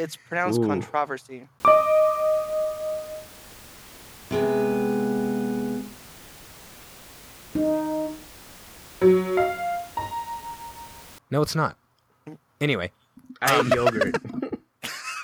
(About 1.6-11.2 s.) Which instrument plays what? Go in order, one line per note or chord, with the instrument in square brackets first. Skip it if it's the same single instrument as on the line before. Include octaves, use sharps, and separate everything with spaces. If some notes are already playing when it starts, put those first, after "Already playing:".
[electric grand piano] D#5 D6
[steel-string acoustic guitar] C3 G#3 B3
[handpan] D#4
[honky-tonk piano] F#3
F5
A#5